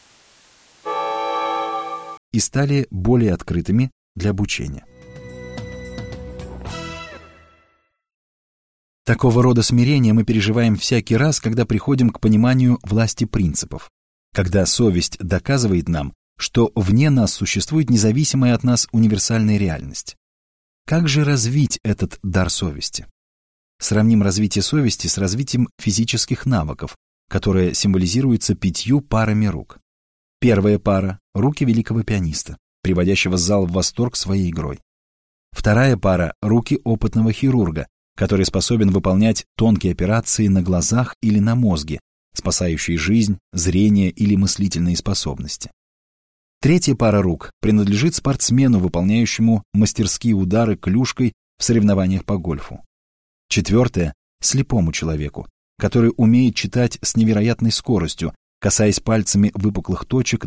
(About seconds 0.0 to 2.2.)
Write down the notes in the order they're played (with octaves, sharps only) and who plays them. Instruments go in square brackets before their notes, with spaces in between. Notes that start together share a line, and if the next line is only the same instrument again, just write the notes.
[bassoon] E3 [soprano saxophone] A4 [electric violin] C#5 G5 [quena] D6